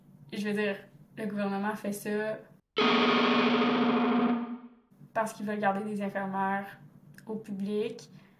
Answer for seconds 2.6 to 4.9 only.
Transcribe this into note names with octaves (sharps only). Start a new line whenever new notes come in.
A#3 B3 G#4 A4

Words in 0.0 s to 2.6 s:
je veux dire, le gouvernement fait ça